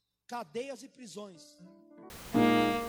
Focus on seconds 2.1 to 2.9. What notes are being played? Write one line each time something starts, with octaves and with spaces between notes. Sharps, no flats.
A#2 G#3 A#3 D#4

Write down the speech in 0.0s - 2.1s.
cadeias e prisões.